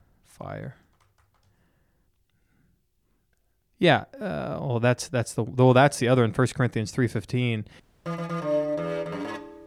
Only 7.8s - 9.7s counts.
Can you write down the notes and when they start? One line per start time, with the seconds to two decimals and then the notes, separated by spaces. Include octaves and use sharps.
8.06 E3
8.18 E3
8.29 E3
8.42 D3
8.77 E2
9.06 E2
9.12 F#2
9.25 G#2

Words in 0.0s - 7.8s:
fire. Yeah, uh, well, that's that's the well, that's the other in First Corinthians three fifteen.